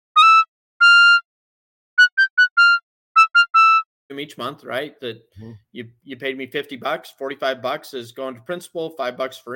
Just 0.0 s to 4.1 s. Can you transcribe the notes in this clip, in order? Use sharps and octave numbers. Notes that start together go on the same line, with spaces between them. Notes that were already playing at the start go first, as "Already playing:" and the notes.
D#6
E6
F6
F#6
G6
F#6
F6
E6
F6
E6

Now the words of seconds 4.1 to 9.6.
them each month, right? That mm-hmm. you, you paid me 50 bucks, 45 bucks is going to principal, five bucks for